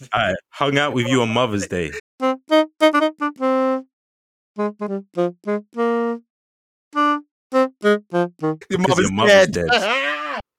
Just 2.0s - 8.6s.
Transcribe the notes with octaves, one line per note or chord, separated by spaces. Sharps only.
C4
D#4
D#4
D4
D#4
D4
C4
G#3
G#3
G3
F3
G#3
A#3
D4
C4
G#3
F3
D#3